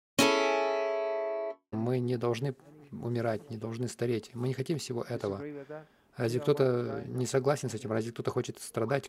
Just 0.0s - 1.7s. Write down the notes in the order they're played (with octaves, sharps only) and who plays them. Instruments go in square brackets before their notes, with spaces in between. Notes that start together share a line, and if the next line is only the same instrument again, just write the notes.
[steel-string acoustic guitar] C#4 E4 G#4 A4